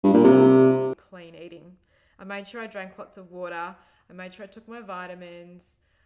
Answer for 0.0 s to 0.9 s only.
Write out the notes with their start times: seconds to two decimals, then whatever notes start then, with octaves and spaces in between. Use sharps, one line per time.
0.04 G2
0.14 A#2
0.24 C3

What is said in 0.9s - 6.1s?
clean eating. I made sure I drank lots of water. I made sure I took my vitamins.